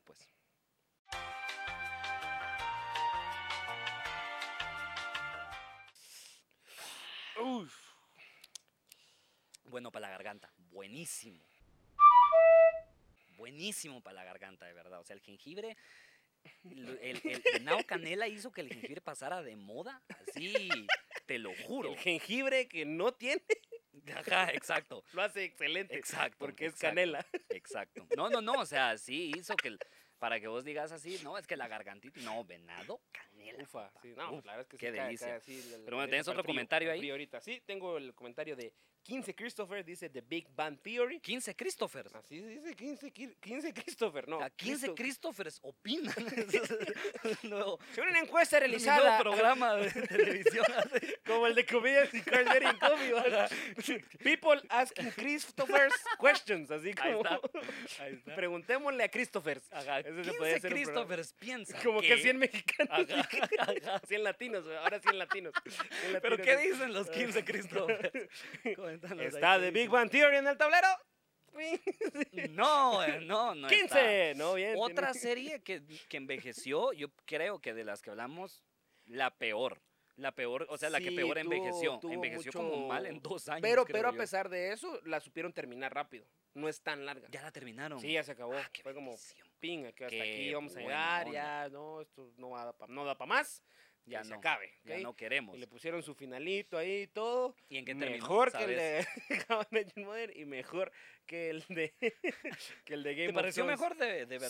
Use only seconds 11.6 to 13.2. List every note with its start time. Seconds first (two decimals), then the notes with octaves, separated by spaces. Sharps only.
11.99 D6
12.10 B5
12.21 D6
12.32 E5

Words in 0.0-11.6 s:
pues. Uf. Bueno para la garganta, buenísimo,